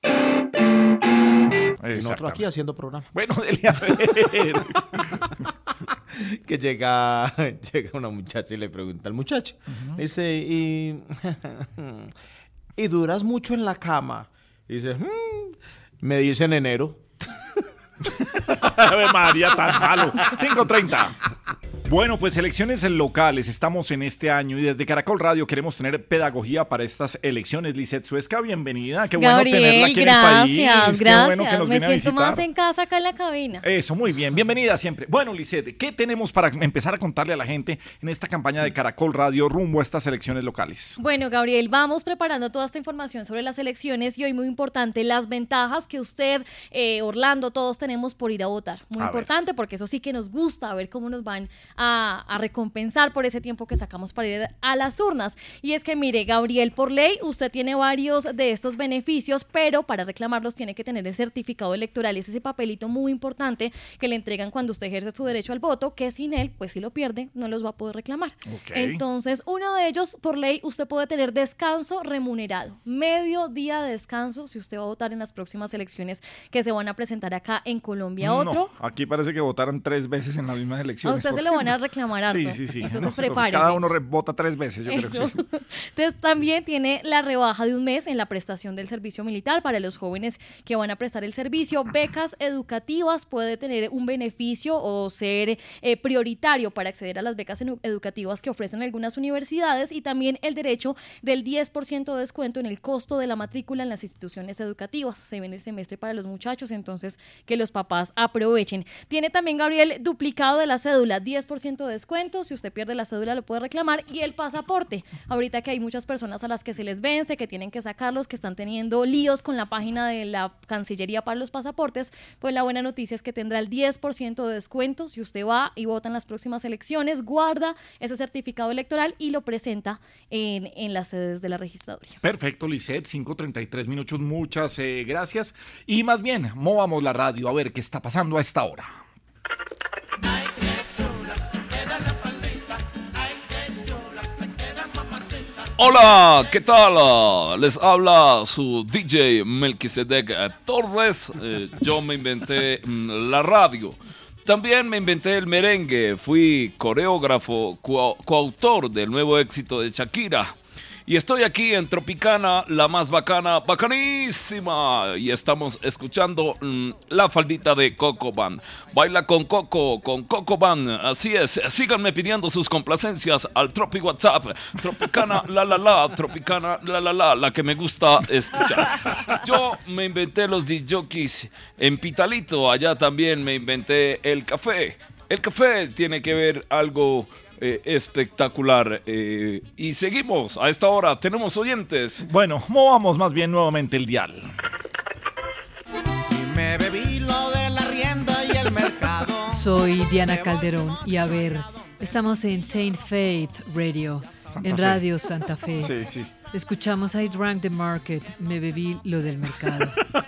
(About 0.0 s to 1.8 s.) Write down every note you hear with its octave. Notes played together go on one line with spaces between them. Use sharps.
C4 D4 D#4 F#4 C5 D5
A3 F4 D5
A#3 B3 F4 F#4 G#5
C2 F2 G4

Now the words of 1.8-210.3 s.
Y nosotros aquí haciendo programa. Bueno, dele a ver. que llega, llega una muchacha y le pregunta al muchacho. Dice, y, y duras mucho en la cama. Y dice, "Mm, me dice en enero. María, tan malo. 5.30. Bueno, pues elecciones locales, estamos en este año y desde Caracol Radio queremos tener pedagogía para estas elecciones. Lisette Suezca, bienvenida. Qué bueno tenerla aquí gracias, en el país. Gracias. bueno que nos Me viene a siento más en casa acá en la cabina. Eso, muy bien. Bienvenida siempre. Bueno, Lisette, ¿qué tenemos para empezar a contarle a la gente en esta campaña de Caracol Radio rumbo a estas elecciones locales? Bueno, Gabriel, vamos preparando toda esta información sobre las elecciones y hoy muy importante las ventajas que usted, eh, Orlando, todos tenemos por ir a votar. Muy A ver. importante porque eso sí que nos gusta, a ver cómo nos van a, a recompensar por ese tiempo que sacamos para ir a las urnas. Y es que, mire, Gabriel, por ley, usted tiene varios de estos beneficios, pero para reclamarlos tiene que tener el certificado electoral. Es ese papelito muy importante que le entregan cuando usted ejerce su derecho al voto, que sin él, pues si lo pierde, no los va a poder reclamar. Entonces, uno de ellos, por ley, usted puede tener descanso remunerado. Medio día de descanso si usted va a votar en las próximas elecciones que se van a presentar acá en Colombia. Otro, No, aquí parece que votaron tres veces en las mismas a elecciones. usted se ¿Por lo qué van a reclamar harto. Sí, sí, sí. Entonces, No, prepárese. Cada uno re- vota tres veces, yo Eso. creo. Sí. Entonces también tiene la rebaja de un mes en la prestación del servicio militar para los jóvenes que van a prestar el servicio. Becas educativas puede tener un beneficio o ser eh, prioritario para acceder a las becas edu- educativas que ofrecen algunas universidades y también el derecho del 10% de descuento en el costo de la matrícula en las instituciones educativas. Se viene el semestre para los muchachos, entonces que los papás aprovechen. Tiene también, Gabriel, duplicado de la cédula, 10% 10% de descuento. Si usted pierde la cédula, lo puede reclamar. Y el pasaporte. Ahorita que hay muchas personas a las que se les vence, que tienen que sacarlos, que están teniendo líos con la página de la Cancillería para los pasaportes, pues la buena noticia es que tendrá el 10% de descuento si usted va y vota en las próximas elecciones, guarda ese certificado electoral y lo presenta en, en las sedes de la registraduría. Perfecto, Lisette, 5.33 minutos, muchas eh, gracias. Y más bien, movamos la radio a ver qué está pasando a esta hora. Hola, ¿qué tal? Les habla su DJ Melquisedec Torres. Eh, yo me inventé mm, la radio. También me inventé el merengue. Fui coreógrafo, co- coautor del nuevo éxito de Shakira. Y estoy aquí en Tropicana, la más bacana, bacanísima. Y estamos escuchando mm, la faldita de Coco Band. Baila con Coco, con Coco Band. Así es, síganme pidiendo sus complacencias al Tropi WhatsApp. Tropicana, la la la, Tropicana, la la la, la que me gusta escuchar. Yo me inventé los DJs en Pitalito, allá también me inventé el café. El café tiene que ver algo eh, espectacular. eh, y seguimos a esta hora, tenemos oyentes. Bueno, movamos más bien nuevamente el dial. Me bebí lo del arriendo y el mercado. Soy Diana Calderón y a ver, estamos en Saint Faith Radio, Santa en Fe. Radio Santa Fe. Sí, sí. Escuchamos I Drank the Market, me bebí lo del mercado.